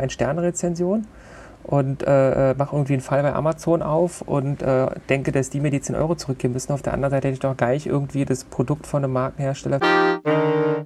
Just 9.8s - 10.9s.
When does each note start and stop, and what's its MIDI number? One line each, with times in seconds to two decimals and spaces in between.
9.82 10.12 53
9.82 10.12 63
9.82 10.12 67
10.27 10.76 50
10.27 10.76 51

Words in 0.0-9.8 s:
Ein-Sterne-Rezension und äh, äh, mache irgendwie einen Fall bei Amazon auf und äh, denke, dass die mir die 10 Euro zurückgeben müssen. Auf der anderen Seite hätte ich doch gleich irgendwie das Produkt von einem Markenhersteller